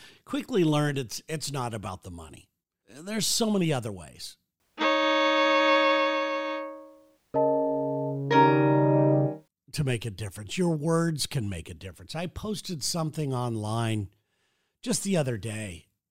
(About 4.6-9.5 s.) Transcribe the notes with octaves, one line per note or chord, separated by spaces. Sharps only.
D#4 C#5
C#3 A#4 D#5 A5
D#3 G3 C#4 D#4 A#4 A#5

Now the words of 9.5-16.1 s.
to make a difference. Your words can make a difference. I posted something online just the other day